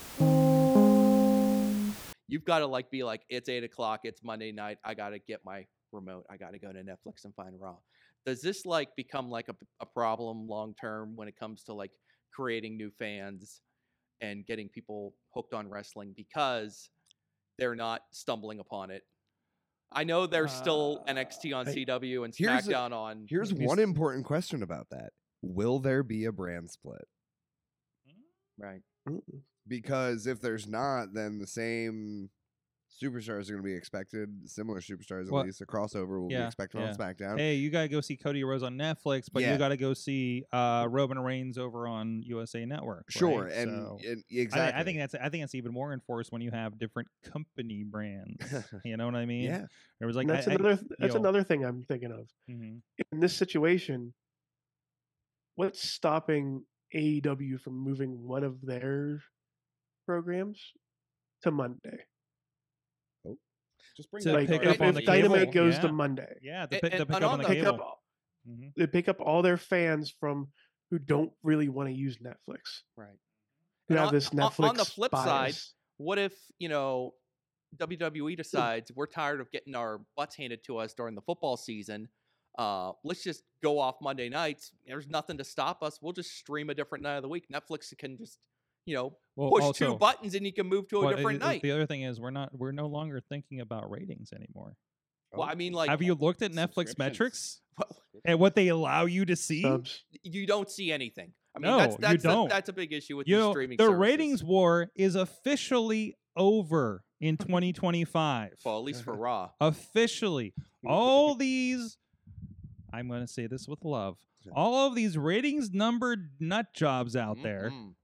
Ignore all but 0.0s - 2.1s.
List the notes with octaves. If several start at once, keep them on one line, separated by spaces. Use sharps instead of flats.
D#3 C4
G#3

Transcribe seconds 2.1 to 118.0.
You've got to like be like, it's eight o'clock. It's Monday night. I got to get my remote. I got to go to Netflix and find Raw. Does this like become like a, a problem long term when it comes to like creating new fans and getting people hooked on wrestling because they're not stumbling upon it? I know there's still Uh, NXT on I- CW and Here's a- SmackDown on. Here's He's- one important question about that: Will there be a brand split? right. Because if there's not, then the same superstars are going to be expected. Similar superstars, at Well, least a crossover will be expected yeah. on SmackDown. hey you gotta go see Cody Rhodes on netflix but Yeah. you gotta go see uh roman reigns over on usa network Sure, right? and, So- and exactly. I, think that's I think that's even more enforced when you have different company brands. you know what I mean? yeah. There was like And that's I- I- another that's yo. another thing I'm thinking of. Mhm. In this situation, what's stopping AEW from moving one of their programs to Monday? Just bring To that like pick up on if the Dynamite cable, goes yeah. to Monday, Yeah, the, And- the and- pick and up on on the the- pick cable. up Mhm. they pick up all their fans from who don't really want to use Netflix. Right. Who have on- this on- Netflix on the flip side, what if you know WWE decides we're tired of getting our butts handed to us during the football season. Uh, let's just go off Monday nights. There's nothing to stop us. We'll just stream a different night of the week. Netflix can just, you know, Well, push also- two buttons and you can move to a well, different it- it- night. The other thing is we're not we're no longer thinking about ratings anymore. well, I mean, like, Have you looked at Netflix metrics well, and what they allow you to see? Subs. you don't see anything. I mean, No, that's you that's a, don't. that's a big issue with you the know, streaming. the services. ratings war is officially over in 2025. well, at least for Raw. officially all these i'm going to say this with love all of these ratings numbered nut jobs out there Mhm.